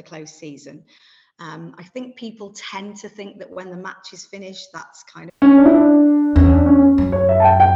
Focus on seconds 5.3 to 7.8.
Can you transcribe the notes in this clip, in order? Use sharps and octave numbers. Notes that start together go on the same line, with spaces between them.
C#4
D4
E4
D4
E2 C#4
D4
C#4
C#4
F#2
C#5
E5
A5
G5
G5